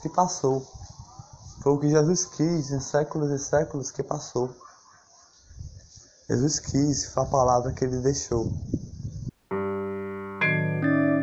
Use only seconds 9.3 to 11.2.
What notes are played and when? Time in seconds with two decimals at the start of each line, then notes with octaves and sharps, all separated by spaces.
9.51 G2
10.41 A2 D#3 F#3 B3 D4 G#6 C7 D7
10.82 C#4 D#4 D5 E5 A6